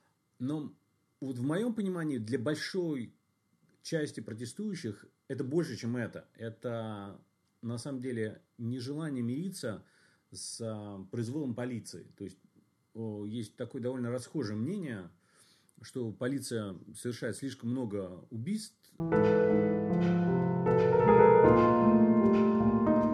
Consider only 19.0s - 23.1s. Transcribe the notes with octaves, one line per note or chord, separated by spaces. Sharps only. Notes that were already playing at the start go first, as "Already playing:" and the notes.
Already playing: E3
G#2 A4 B4
G#2
F3
C3
B2 A4 B4
A#4
A4
G#3 G#4 A#4
A4 B4
A#2 D#4 F4
A3
G3
A#2
D#4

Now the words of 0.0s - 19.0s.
но вот в моем понимании для большой части протестующих это больше, чем это. Это на самом деле нежелание мириться с а, произволом полиции. То есть есть такое довольно расхожее мнение, что полиция совершает слишком много убийств,